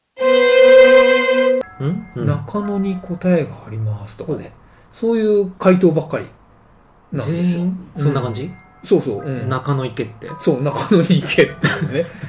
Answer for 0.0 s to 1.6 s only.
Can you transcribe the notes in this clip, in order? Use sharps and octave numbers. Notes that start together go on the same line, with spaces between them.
B3 B4 C5 C7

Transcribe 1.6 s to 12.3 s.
うん？うん中野に答えがありますとかね、そういう回答ばっかりなんですよ。全員？そんな感じ、そうそう、うん。中野行けってそう、中野に行けっていうね。